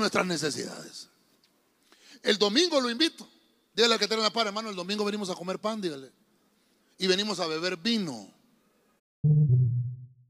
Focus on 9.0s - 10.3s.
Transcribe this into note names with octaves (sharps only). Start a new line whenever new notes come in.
D3
B2